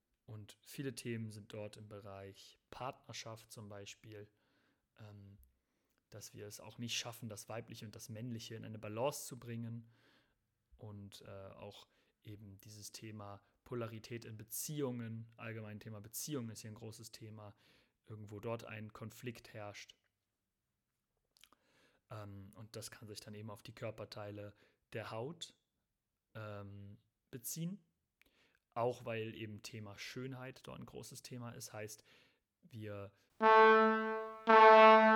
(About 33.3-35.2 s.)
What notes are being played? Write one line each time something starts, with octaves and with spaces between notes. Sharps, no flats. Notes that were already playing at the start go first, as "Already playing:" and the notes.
A3
A3